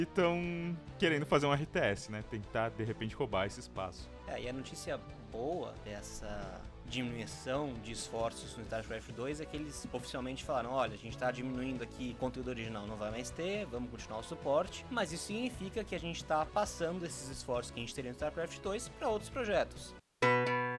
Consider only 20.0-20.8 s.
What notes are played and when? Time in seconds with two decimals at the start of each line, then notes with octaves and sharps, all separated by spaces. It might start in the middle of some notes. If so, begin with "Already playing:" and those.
20.22 B2 B4
20.46 B2